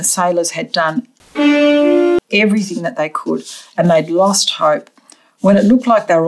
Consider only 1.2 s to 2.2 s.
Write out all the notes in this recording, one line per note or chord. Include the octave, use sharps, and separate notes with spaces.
D4
F4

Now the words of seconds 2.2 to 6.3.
everything that they could and they'd lost hope, when it looked like they were